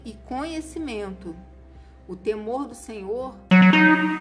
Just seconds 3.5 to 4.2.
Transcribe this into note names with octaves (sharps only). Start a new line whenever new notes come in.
F#3
F#3
D#4